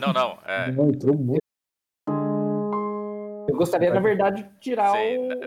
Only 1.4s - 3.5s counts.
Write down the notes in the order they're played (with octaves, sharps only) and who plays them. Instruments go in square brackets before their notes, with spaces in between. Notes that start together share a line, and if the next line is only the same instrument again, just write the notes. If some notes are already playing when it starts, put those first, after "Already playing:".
[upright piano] D3 [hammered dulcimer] G#3
[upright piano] C6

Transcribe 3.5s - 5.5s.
Eu gostaria, na verdade, de tirar Sim, o.